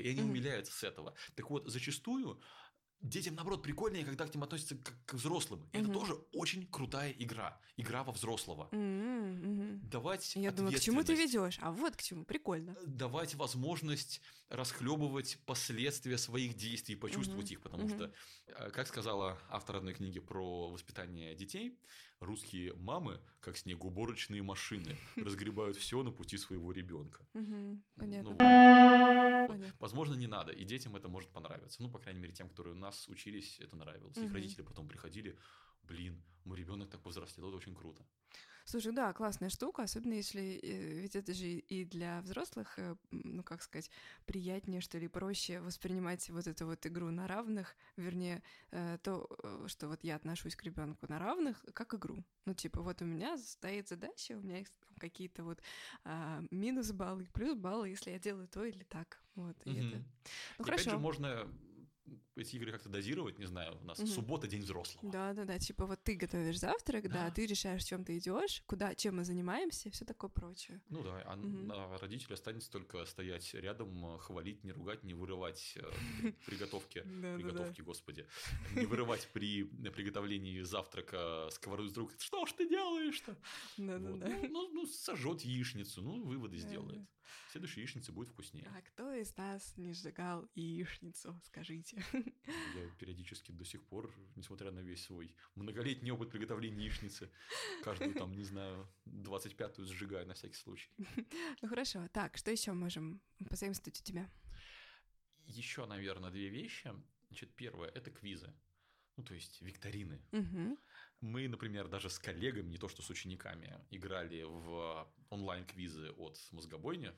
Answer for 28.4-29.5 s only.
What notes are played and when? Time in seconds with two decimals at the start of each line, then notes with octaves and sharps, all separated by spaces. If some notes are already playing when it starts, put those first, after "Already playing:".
Already playing: B3